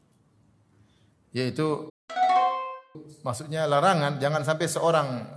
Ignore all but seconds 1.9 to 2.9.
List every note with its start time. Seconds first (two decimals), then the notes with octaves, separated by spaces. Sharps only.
2.10 E5
2.16 F#5
2.23 E5
2.29 F#4
2.36 C5